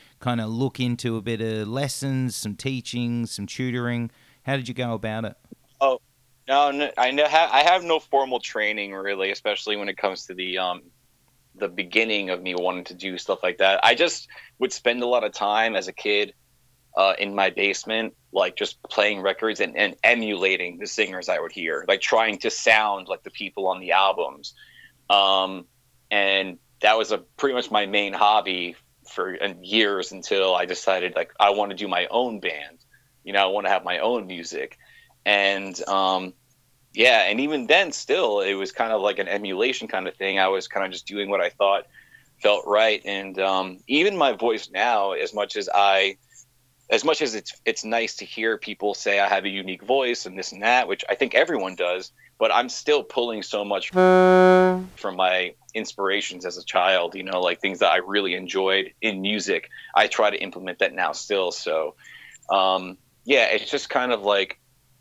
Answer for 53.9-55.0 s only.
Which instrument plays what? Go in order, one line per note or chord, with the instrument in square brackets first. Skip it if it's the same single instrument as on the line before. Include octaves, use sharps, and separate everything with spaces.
[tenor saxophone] F#3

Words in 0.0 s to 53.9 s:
kind of look into a bit of lessons, some teaching, some tutoring? How did you go about it? No, no I know I have no formal training really, especially when it comes to the um the beginning of me wanting to do stuff like that. I just would spend a lot of time as a kid uh, in my basement, like just playing records and, and emulating the singers I would hear, like trying to sound like the people on the albums. Um, and that was a pretty much my main hobby for years until I decided like I want to do my own band. You know, I want to have my own music and um, yeah, and even then, still, it was kind of like an emulation kind of thing. I was kind of just doing what I thought felt right, and um, even my voice now, as much as I, as much as it's it's nice to hear people say I have a unique voice and this and that, which I think everyone does, but I'm still pulling so much